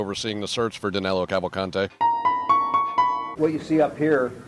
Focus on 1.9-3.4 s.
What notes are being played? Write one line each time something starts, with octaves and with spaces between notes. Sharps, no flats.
A#5
B5
C#6
C#6
B5